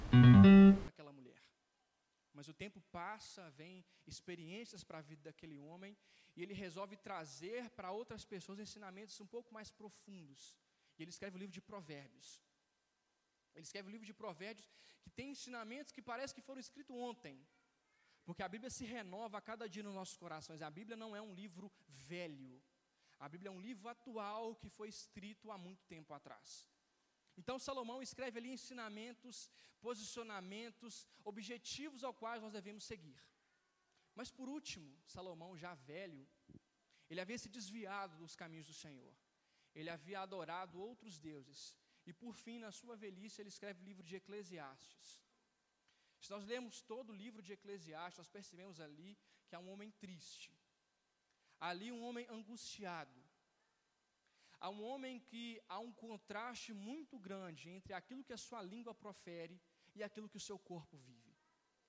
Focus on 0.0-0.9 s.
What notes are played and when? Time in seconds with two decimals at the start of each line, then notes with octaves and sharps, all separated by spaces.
0.13 B2
0.23 B2
0.34 G2
0.44 G3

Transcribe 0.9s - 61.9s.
aquela mulher. Mas o tempo passa, vem experiências para a vida daquele homem, e ele resolve trazer para outras pessoas ensinamentos um pouco mais profundos. E ele escreve o livro de Provérbios. Ele escreve o livro de Provérbios que tem ensinamentos que parece que foram escritos ontem, porque a Bíblia se renova a cada dia nos nossos corações. A Bíblia não é um livro velho. A Bíblia é um livro atual que foi escrito há muito tempo atrás. Então Salomão escreve ali ensinamentos, posicionamentos, objetivos ao quais nós devemos seguir. Mas por último, Salomão, já velho, ele havia se desviado dos caminhos do Senhor. Ele havia adorado outros deuses. E por fim, na sua velhice, ele escreve o livro de Eclesiastes. Se nós lemos todo o livro de Eclesiastes, nós percebemos ali que há um homem triste, ali um homem angustiado, há um homem que há um contraste muito grande entre aquilo que a sua língua profere e aquilo que o seu corpo vive.